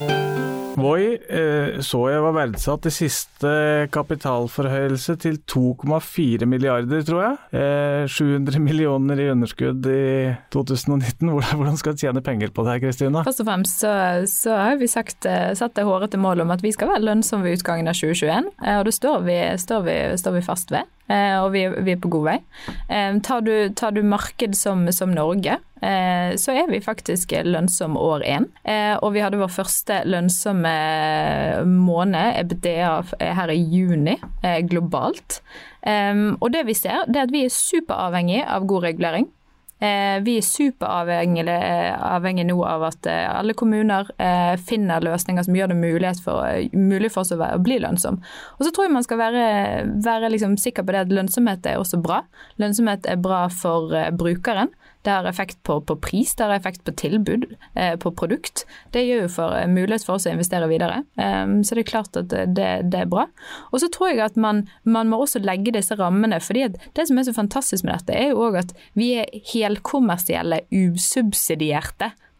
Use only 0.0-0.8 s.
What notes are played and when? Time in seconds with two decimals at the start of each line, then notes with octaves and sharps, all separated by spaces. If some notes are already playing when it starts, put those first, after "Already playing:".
Already playing: D3 F5
0.08 G3 G5
0.36 C4